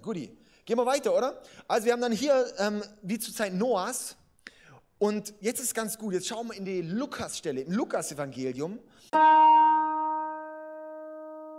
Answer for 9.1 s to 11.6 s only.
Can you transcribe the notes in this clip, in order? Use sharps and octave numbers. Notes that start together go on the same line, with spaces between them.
D#4 A#5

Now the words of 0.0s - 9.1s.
Guti. Gehen wir weiter, oder? Also wir haben dann hier, ähm, wie zur Zeit Noahs, und jetzt ist ganz gut, jetzt schauen wir in die Lukas-Stelle, im Lukas-Evangelium.